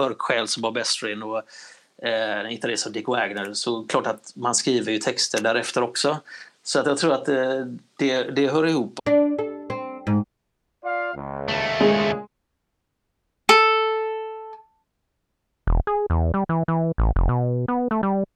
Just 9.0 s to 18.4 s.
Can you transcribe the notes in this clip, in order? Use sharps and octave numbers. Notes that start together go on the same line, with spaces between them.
D4
A4
C4
G#2
F4 D5 F5
C#2
D#2 A3
A#2 C#3 G#3 G#4
A4
E1
G#4
E2
G3
E3
E3
A1
F1
B2
B3
A3
G3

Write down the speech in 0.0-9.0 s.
mörk själ som Bob Estrin och eh, en gitarrist som Dick Wagner så klart att man skriver ju texter därefter också. Så att jag tror att eh, det, det hör ihop